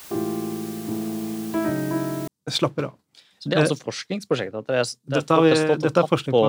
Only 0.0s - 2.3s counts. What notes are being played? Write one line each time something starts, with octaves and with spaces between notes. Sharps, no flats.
A2 E3 G#3 F4 G4
A2 E3 G#3
E4
C#3 F#3 D#4
E4